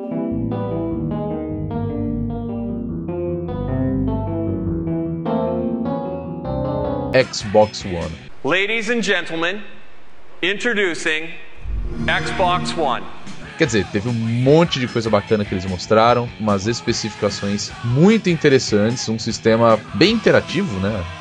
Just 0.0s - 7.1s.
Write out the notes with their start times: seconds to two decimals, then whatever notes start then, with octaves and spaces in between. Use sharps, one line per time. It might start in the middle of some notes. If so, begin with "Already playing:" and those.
Already playing: G3 A#3 C4
0.11 E3
0.31 A1
0.51 G3 B3
0.71 E3
0.91 D#2
1.11 G#3
1.30 D#3
1.50 G1
1.70 G#1 A#3
1.89 D3
2.10 G#1
2.30 A#3
2.49 G3
2.69 F2
2.89 E2
3.08 F3
3.28 E2
3.48 G1 B3
3.68 C3
3.88 G1
4.07 A3
4.27 E3
4.47 F#2
4.66 E2
4.87 E3
5.06 E2
5.25 A3 A#3 C4
5.46 F3
5.65 E2
5.85 E2 B3 C#4
6.05 F#3
6.24 E2
6.45 C2 C4 D4
6.64 G#3 C4 D4
6.84 C2 B3 C#4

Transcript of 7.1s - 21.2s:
Xbox One. Ladies and gentlemen, introducing Xbox One. Quer dizer, teve um monte de coisa bacana que eles mostraram, umas especificações muito interessantes, um sistema bem interativo, né?